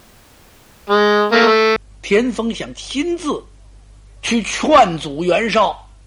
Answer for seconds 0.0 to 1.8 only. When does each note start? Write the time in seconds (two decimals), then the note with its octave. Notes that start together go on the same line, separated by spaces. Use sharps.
0.90 G#3
1.32 A3 A#3
1.46 A3